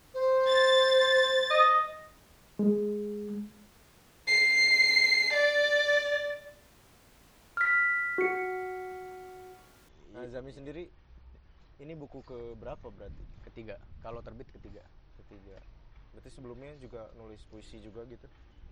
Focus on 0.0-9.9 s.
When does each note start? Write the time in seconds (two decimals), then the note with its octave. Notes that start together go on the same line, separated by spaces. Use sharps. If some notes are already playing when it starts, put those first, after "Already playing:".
0.14 C5
0.47 A6
1.50 D#5
2.59 G#3
4.28 C7
5.33 D5
7.57 F6 B6
8.18 F#4 C#7